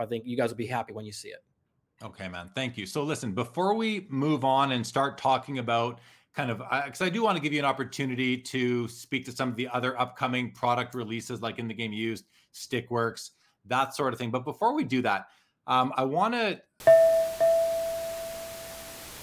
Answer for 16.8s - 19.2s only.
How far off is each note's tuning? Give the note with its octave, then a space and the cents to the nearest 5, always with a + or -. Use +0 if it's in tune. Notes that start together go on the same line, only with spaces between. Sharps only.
E5 -5
E5 +10